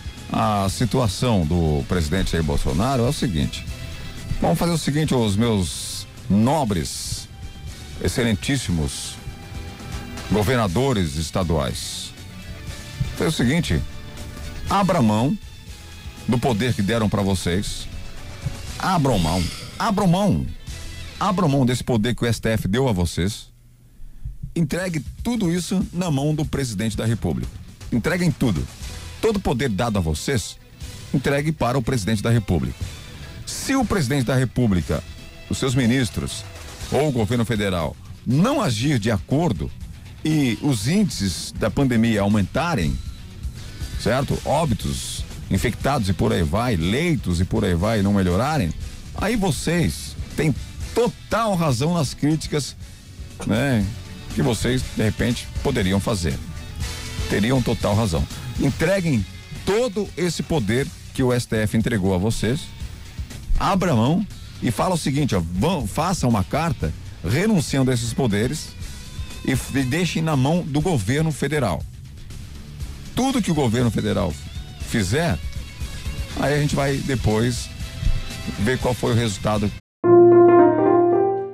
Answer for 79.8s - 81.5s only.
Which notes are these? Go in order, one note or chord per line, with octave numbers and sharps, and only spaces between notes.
A#2 F3 F4
F4
F4
D#4
G4
F4
G4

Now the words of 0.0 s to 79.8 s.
A situação do presidente Bolsonaro é o seguinte. Vamos fazer o seguinte, os meus nobres, excelentíssimos governadores estaduais. Foi o seguinte, abra mão do poder que deram para vocês. Abram mão, abram mão, abram mão desse poder que o STF deu a vocês. Entregue tudo isso na mão do presidente da República. Entreguem tudo. Todo o poder dado a vocês, entregue para o presidente da República. Se o presidente da República, os seus ministros ou o governo federal não agir de acordo e os índices da pandemia aumentarem, certo? Óbitos, infectados e por aí vai, leitos e por aí vai não melhorarem, aí vocês têm total razão nas críticas, né? Que vocês, de repente, poderiam fazer. Teriam total razão. Entreguem todo esse poder que o STF entregou a vocês, abra mão e fala o seguinte, ó, vão, façam uma carta renunciando a esses poderes e, e deixem na mão do governo federal. Tudo que o governo federal fizer, aí a gente vai depois ver qual foi o resultado